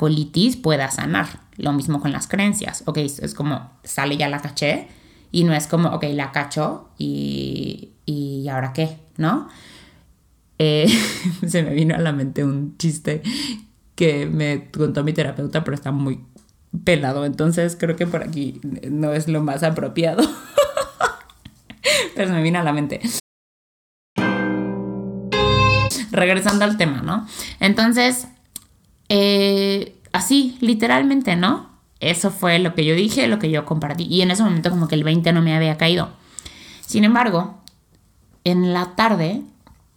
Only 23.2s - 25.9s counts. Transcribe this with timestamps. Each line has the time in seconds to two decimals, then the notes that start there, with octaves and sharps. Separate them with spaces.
24.18 B1 G3 D#4 F4 C5
25.33 C2 G#2 G#4 C5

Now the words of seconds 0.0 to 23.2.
colitis pueda sanar. Lo mismo con las creencias, ok, es como sale ya la caché y no es como, ok, la cacho y, y ahora qué, ¿no? Eh, se me vino a la mente un chiste que me contó mi terapeuta, pero está muy pelado, entonces creo que por aquí no es lo más apropiado. pero se me vino a la mente.